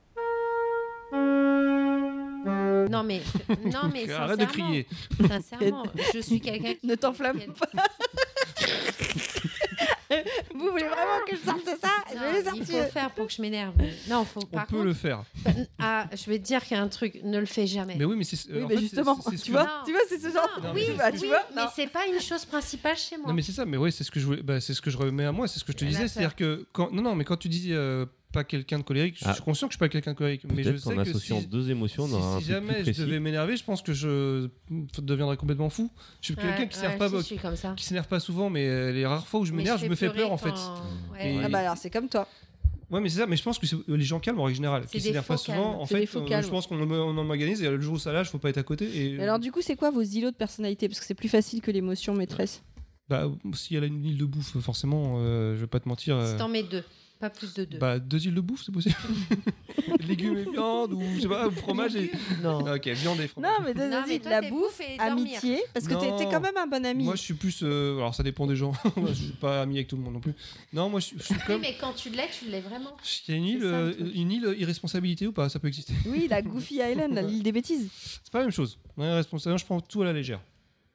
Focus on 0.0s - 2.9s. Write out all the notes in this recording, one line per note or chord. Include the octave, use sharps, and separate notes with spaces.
A#4
C#4
G3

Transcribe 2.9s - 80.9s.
Non, mais, non, mais Arrête de sincèrement, crier. Sincèrement, je suis quelqu'un qui. Ne t'enflamme pas. Vous voulez vraiment que je sorte ça Je vais les il sortir. faut le faire pour que je m'énerve. Non, faut On par peut contre- le faire. Ah, je vais te dire qu'il y a un truc, ne le fais jamais. Mais oui, mais c'est. Oui, mais fait, justement, tu vois, tu vois, c'est ce genre. Non, oui, mais bah, tu oui, vois, mais c'est pas une chose principale chez moi. Non mais c'est ça, mais oui, c'est ce que je voulais, bah, c'est ce que je remets à moi, c'est ce que je te disais, c'est-à-dire que quand, non non, mais quand tu dis euh, pas quelqu'un de colérique, je Ah. suis conscient que je suis pas quelqu'un de colérique, mais je sais qu'en que associant si, deux émotions, on aura un si jamais je devais m'énerver, je pense que je deviendrais complètement fou. Je suis Ouais, quelqu'un qui ouais, s'énerve pas, si, qui s'énerve pas souvent, mais les rares fois où je m'énerve, je, me fais pleurer peur en fait. quand- Ouais, Et-. Ah bah alors, c'est comme toi. Ouais, mais c'est ça, mais je pense que c'est- les gens calmes en règle générale, qui s'énervent pas souvent, calmes. en fait, euh, je pense qu'on en- en organise et le jour où ça lâche, faut pas être à côté. Et alors, du coup, c'est quoi vos îlots de personnalité? Parce que c'est plus facile que l'émotion maîtresse. bah, si elle a une île de bouffe, forcément, euh, je vais pas te mentir. euh, Si t'en mets deux, pas plus de deux. Bah, deux îles de bouffe, c'est possible. Légumes et viande, ou je sais pas, ou fromage et. Non. Ok, viande et fromage. Non, mais, deux- Non, mais toi, la c'est bouffe, bouffe et dormir. amitié, parce que t'es Non. t'es quand même un bon ami. Moi, je suis plus. euh, alors, ça dépend des gens. Moi, je suis pas ami avec tout le monde non plus. Non, moi, je, je suis Oui, comme. mais quand tu l'es, tu l'es vraiment. Il y a une île, C'est ça, le euh, truc. une île irresponsabilité ou pas? Ça peut exister. Oui, la Goofy Island, la- l'île des bêtises. C'est pas la même chose. Ouais, responsable, je prends tout à la légère.